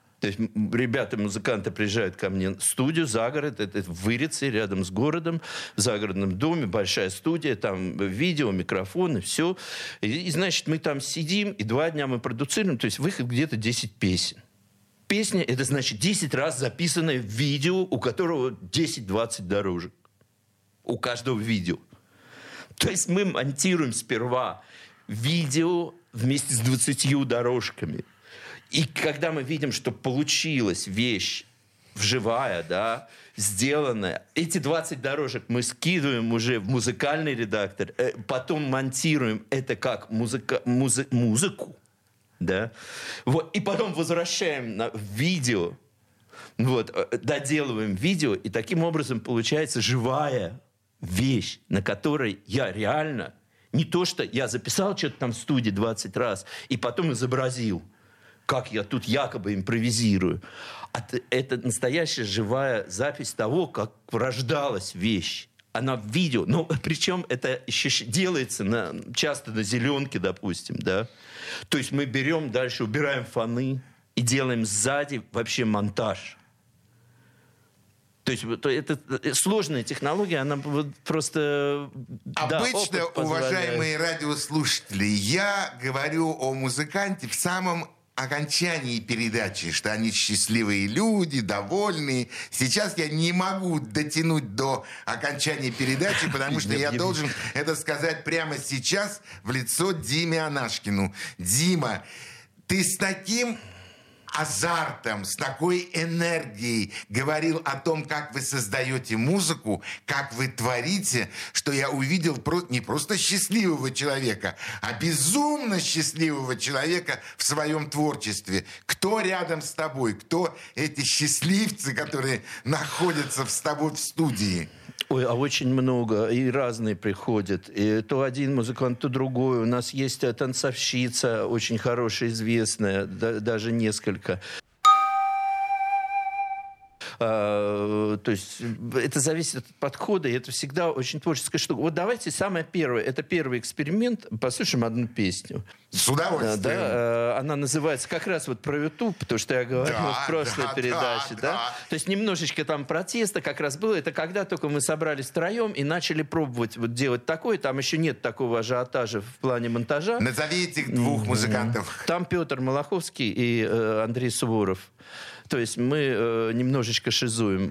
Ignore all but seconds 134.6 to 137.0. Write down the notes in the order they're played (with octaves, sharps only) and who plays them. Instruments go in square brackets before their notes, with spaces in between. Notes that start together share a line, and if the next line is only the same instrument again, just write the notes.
[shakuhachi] G5 [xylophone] D#6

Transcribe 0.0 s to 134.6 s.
То есть м, ребята, музыканты приезжают ко мне в студию за город, это в Вырице, рядом с городом, в загородном доме, большая студия, там видео, микрофоны, все. И, и, значит, мы там сидим, и два дня мы продуцируем, то есть выход где-то 10 песен. Песня– это значит 10 раз записанное видео, у которого 10-20 дорожек. У каждого видео. То есть мы монтируем сперва видео вместе с 20 дорожками. И когда мы видим, что получилась вещь вживая, да, сделанная, эти 20 дорожек мы скидываем уже в музыкальный редактор, э, потом монтируем это как музыка, музы- музыку, да, вот, и потом возвращаем на, видео, вот, э, доделываем видео, и таким образом получается живая вещь, на которой я реально Не то, что я записал что-то там в студии 20 раз и потом изобразил как я тут якобы импровизирую. А это настоящая живая запись того, как рождалась вещь. Она в видео, но причем это еще делается на, часто на зеленке, допустим, да. То есть мы берем дальше, убираем фоны и делаем сзади вообще монтаж. То есть то это э, сложная технология, она просто... Обычно, да, уважаемые радиослушатели, я говорю о музыканте в самом окончании передачи, что они счастливые люди, довольные. Сейчас я не могу дотянуть до окончания передачи, потому что я должен это сказать прямо сейчас в лицо Диме Анашкину. Дима, ты с таким азартом, с такой энергией говорил о том, как вы создаете музыку, как вы творите, что я увидел не просто счастливого человека, а безумно счастливого человека в своем творчестве. Кто рядом с тобой? Кто эти счастливцы, которые находятся с тобой в студии? Ой, а очень много, и разные приходят. И то один музыкант, то другой. У нас есть э, танцовщица, очень хорошая, известная, да, даже несколько.